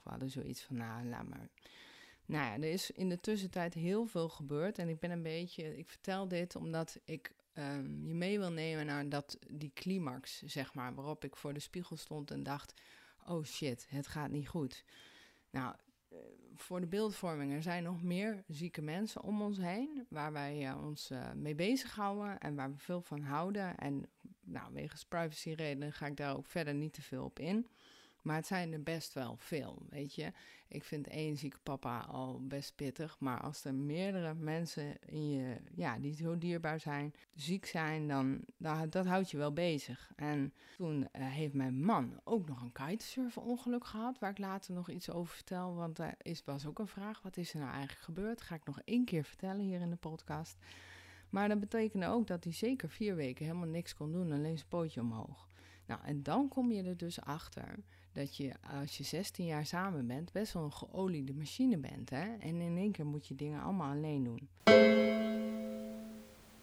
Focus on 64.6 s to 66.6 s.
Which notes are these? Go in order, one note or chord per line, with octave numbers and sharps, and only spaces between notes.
A3 G#4 C5